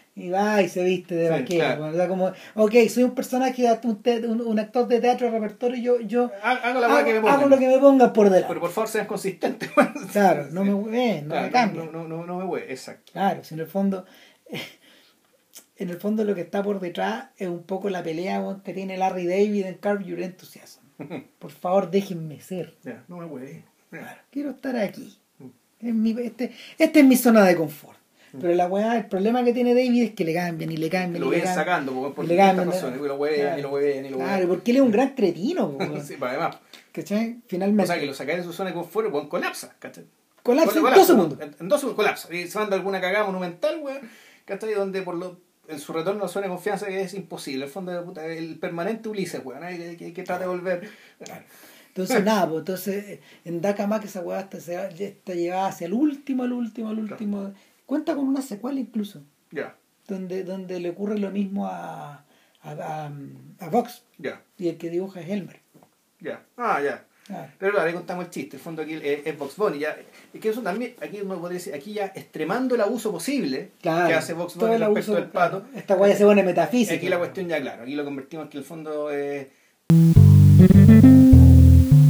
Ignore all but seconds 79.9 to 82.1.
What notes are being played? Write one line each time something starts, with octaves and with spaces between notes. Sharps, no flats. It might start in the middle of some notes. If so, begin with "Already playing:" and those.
Already playing: E3
G2 D3
F#3
F#3
G2 D3 G3
A3
C4
E2 B2
D3